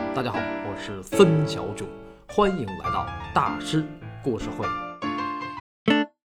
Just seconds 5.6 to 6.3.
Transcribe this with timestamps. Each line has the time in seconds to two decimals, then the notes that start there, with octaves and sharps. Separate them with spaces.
5.88 A3 D4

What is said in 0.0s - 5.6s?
大家好，我是孙小九，欢迎来到大师故事会。